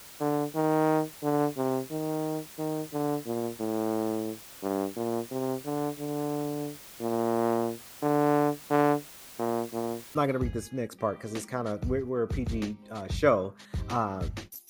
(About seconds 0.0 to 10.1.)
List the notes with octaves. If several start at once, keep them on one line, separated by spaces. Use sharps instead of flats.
D3
D#3
D3
C3
D#3
D#3
D3
A#2
A2
G2
A#2
C3
D3
D3
A#2
D3
D3
A#2
A#2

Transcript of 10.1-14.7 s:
not gonna read this next part because it's kind of we're, we're, a PG uh, show. Uh,